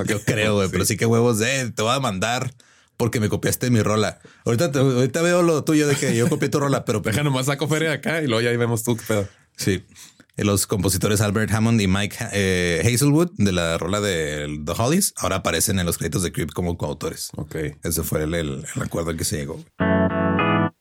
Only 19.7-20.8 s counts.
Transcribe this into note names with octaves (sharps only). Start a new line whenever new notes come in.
F#2 E3 A3
F#2 E3 A3
G#2 E3 B3 D4 G#4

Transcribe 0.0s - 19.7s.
yo creo, güey, pero sí que huevos de te voy a mandar porque me copiaste mi rola. Ahorita, te- ahorita veo lo tuyo de que yo copié tu rola, pero Deja nomás saco feria acá y luego ya ahí vemos tú qué pedo. Sí. Los compositores Albert Hammond y Mike eh, Hazelwood de la rola de The Hollies ahora aparecen en los créditos de Creep como coautores. Ok. Ese fue el, el- el acuerdo al que se llegó.